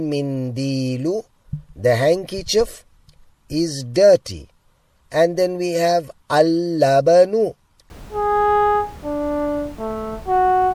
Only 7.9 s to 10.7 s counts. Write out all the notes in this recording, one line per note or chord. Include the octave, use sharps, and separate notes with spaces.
G#4
D4
A3
F#4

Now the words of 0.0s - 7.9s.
mindilu, the handkerchief, is dirty. And then we have al-labanu.